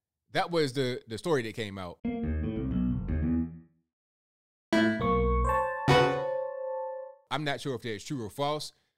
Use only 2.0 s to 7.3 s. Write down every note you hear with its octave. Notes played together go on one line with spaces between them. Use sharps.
A#3
D#2
A2
C2
B1
F#1
D#2
E2
A2 E4
B1 A#3 C#6
C5 C#5 A5
C#3 F#4 B4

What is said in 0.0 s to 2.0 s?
That was the the story that came out.